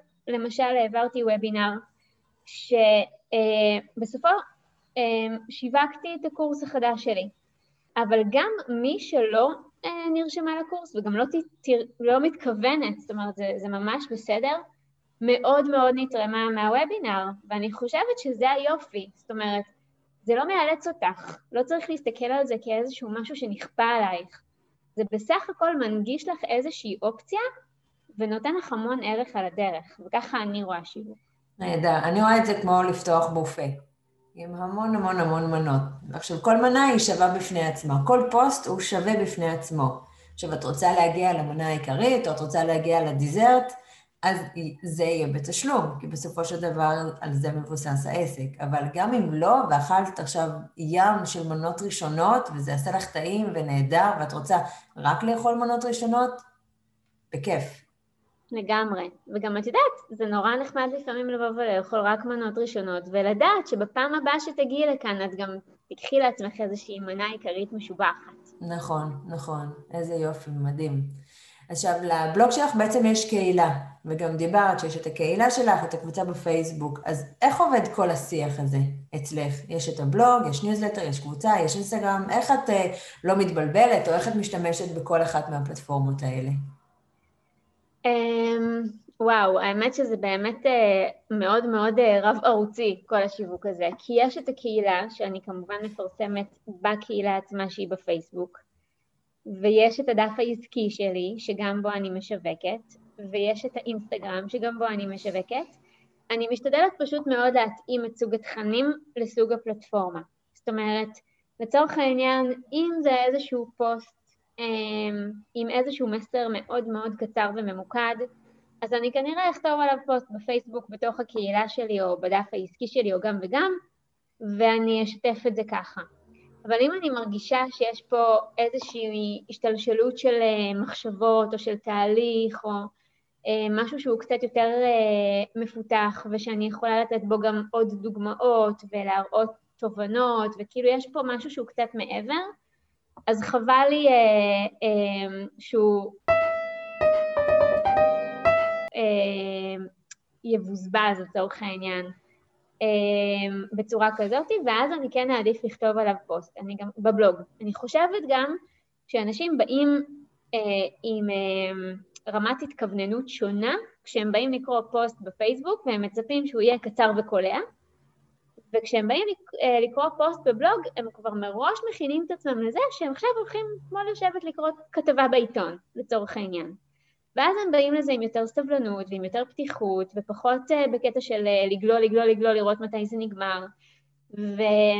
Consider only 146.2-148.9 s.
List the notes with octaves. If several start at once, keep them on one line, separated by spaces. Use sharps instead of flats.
E5
D#5
D5
D#5
D5
D#5
G5
D#5
E5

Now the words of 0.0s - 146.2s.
למשל העברתי וובינר שבסופו אה, שיווקתי את הקורס החדש שלי. אבל גם מי שלא אה, נרשמה לקורס וגם לא, תתיר, לא מתכוונת, זאת אומרת, זה, זה ממש בסדר, מאוד מאוד נתרמה מהוובינר, ואני חושבת שזה היופי, זאת אומרת, זה לא מאלץ אותך, לא צריך להסתכל על זה כאיזשהו משהו שנכפה עלייך, זה בסך הכל מנגיש לך איזושהי אופציה ונותן לך המון ערך על הדרך, וככה אני רואה שיווק. נהדר, אני רואה את זה כמו לפתוח בופה. עם המון המון המון מנות. עכשיו, כל מנה היא שווה בפני עצמה. כל פוסט הוא שווה בפני עצמו. עכשיו, את רוצה להגיע למנה העיקרית, או את רוצה להגיע לדיזרט, אז זה יהיה בתשלום, כי בסופו של דבר על זה מבוסס העסק. אבל גם אם לא, ואכלת עכשיו ים של מנות ראשונות, וזה עשה לך טעים ונהדר, ואת רוצה רק לאכול מנות ראשונות, בכיף. לגמרי. וגם את יודעת, זה נורא נחמד לפעמים לבוא ולאכול רק מנות ראשונות, ולדעת שבפעם הבאה שתגיעי לכאן את גם תיקחי לעצמך איזושהי מנה עיקרית משובחת. נכון, נכון. איזה יופי, מדהים. עכשיו, לבלוג שלך בעצם יש קהילה, וגם דיברת שיש את הקהילה שלך, את הקבוצה בפייסבוק, אז איך עובד כל השיח הזה אצלך? יש את הבלוג, יש ניוזלטר, יש קבוצה, יש אינסטגרם, איך את אה, לא מתבלבלת, או איך את משתמשת בכל אחת מהפלטפורמות האלה? Um, וואו, האמת שזה באמת uh, מאוד מאוד uh, רב-ערוצי, כל השיווק הזה, כי יש את הקהילה, שאני כמובן מפרסמת בקהילה עצמה שהיא בפייסבוק, ויש את הדף העסקי שלי, שגם בו אני משווקת, ויש את האינסטגרם, שגם בו אני משווקת. אני משתדלת פשוט מאוד להתאים את סוג התכנים לסוג הפלטפורמה. זאת אומרת, לצורך העניין, אם זה איזשהו פוסט עם איזשהו מסר מאוד מאוד קצר וממוקד, אז אני כנראה אכתוב עליו פוסט בפייסבוק בתוך הקהילה שלי או בדף העסקי שלי או גם וגם, ואני אשתף את זה ככה. אבל אם אני מרגישה שיש פה איזושהי השתלשלות של אה, מחשבות או של תהליך או אה, משהו שהוא קצת יותר אה, מפותח ושאני יכולה לתת בו גם עוד דוגמאות ולהראות תובנות וכאילו יש פה משהו שהוא קצת מעבר, אז חבל לי אה, אה, שהוא